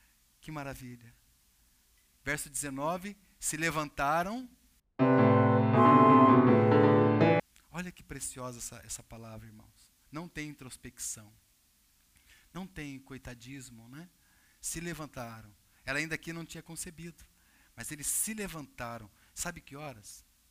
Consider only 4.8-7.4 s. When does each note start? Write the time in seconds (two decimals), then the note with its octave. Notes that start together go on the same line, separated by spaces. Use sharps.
4.99 C3 B4 D5 G#5 C6
5.18 A2
5.73 B2 A4 E5 G#5 C6
5.85 D3
5.92 C3
6.10 C3
6.28 B2
6.47 A2 F4 G#4 B4
6.71 D3
6.83 D3
7.20 E3 F4 B4 D5 G#5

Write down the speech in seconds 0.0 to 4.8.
Que maravilha. Verso 19, se levantaram,